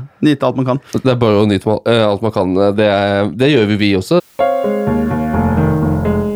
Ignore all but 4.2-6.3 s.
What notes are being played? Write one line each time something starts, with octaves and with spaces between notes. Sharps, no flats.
C4 C#5 F5
G#3
D#2
D#2
F1
D#3
F1
G#3